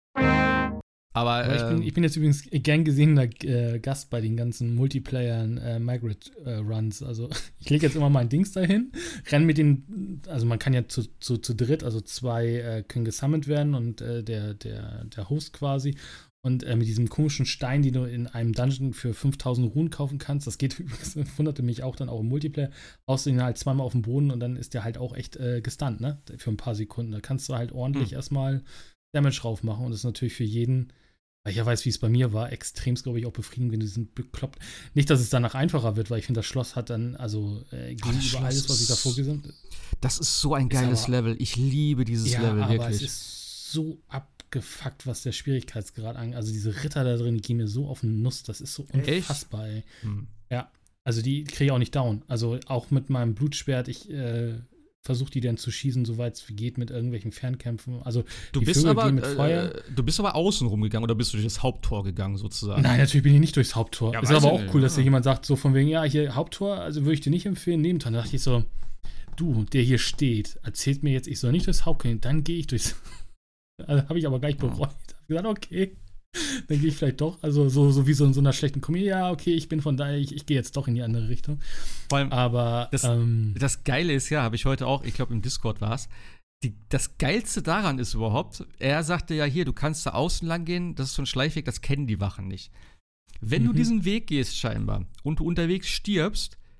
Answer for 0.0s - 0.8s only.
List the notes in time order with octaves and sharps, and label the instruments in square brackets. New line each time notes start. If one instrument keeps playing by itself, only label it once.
[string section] D#2 G#2 D#3 [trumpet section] C4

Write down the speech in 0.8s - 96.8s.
Aber, Aber ich, bin, ähm, ich bin jetzt übrigens gern gesehener äh, Gast bei den ganzen Multiplayern äh, Margaret äh, Runs. Also ich lege jetzt immer mein Dings dahin, renn mit den, also man kann ja zu, zu, zu dritt, also zwei äh, können gesammelt werden und äh, der, der, der Host quasi. Und äh, mit diesem komischen Stein, den du in einem Dungeon für 5000 Runen kaufen kannst, das geht übrigens, wunderte mich auch dann auch im Multiplayer, haust du ihn halt zweimal auf den Boden und dann ist der halt auch echt gestunt, ne? Für ein paar Sekunden. Da kannst du halt ordentlich Hm. erstmal Damage drauf machen und das ist natürlich für jeden, weil ich ja weiß, wie es bei mir war, extremst, glaube ich, auch befriedigend, wenn du sind bekloppt. Nicht, dass es danach einfacher wird, weil ich finde, das Schloss hat dann, also äh, gegenüber Schloss alles, was ich ist- davor gesehen habe. das ist so ein geiles aber- Level. Ich liebe dieses Ja, Level aber wirklich. es ist so abgefuckt, was der Schwierigkeitsgrad angeht. Also diese Ritter da drin, die gehen mir so auf den Nuss, das ist so unfassbar, ey. Hm. Also die kriege ich auch nicht down. Also auch mit meinem Blutschwert, ich äh, versuche die dann zu schießen, soweit es geht, mit irgendwelchen Fernkämpfen. Also Du bist Vögel aber, gehen mit Feuer. äh, du bist aber außen rumgegangen oder bist du durch das Haupttor gegangen sozusagen? Nein, natürlich bin ich nicht durchs Haupttor. Ja, ist aber auch nicht, cool, dass ja. dir jemand sagt, so von wegen, ja, hier Haupttor, also würde ich dir nicht empfehlen, Nebentor. Da dachte ich so, du, der hier steht, erzählt mir jetzt, ich soll nicht durchs Haupttor gehen, dann gehe ich durchs. Also habe ich aber gleich bereut. Hab gesagt, okay, dann gehe ich vielleicht doch. Also so, so wie so in so einer schlechten Komödie, ja, okay, ich bin von daher, ich, ich gehe jetzt doch in die andere Richtung. Vor allem, Aber Das- ähm, das Geile ist ja, habe ich heute auch, ich glaube im Discord war es, das Geilste daran ist überhaupt, er sagte ja hier, du kannst da außen lang gehen, das ist so ein Schleichweg, das kennen die Wachen nicht. Wenn du Mhm. diesen Weg gehst scheinbar und du unterwegs stirbst,